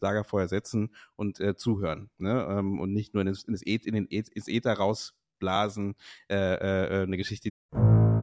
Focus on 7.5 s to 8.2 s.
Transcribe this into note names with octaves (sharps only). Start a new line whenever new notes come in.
A1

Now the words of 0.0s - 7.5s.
Lagerfeuer setzen und äh, zuhören ne? ähm, und nicht nur in das, in das in den ins Äther raus Blasen äh, äh, eine Geschichte,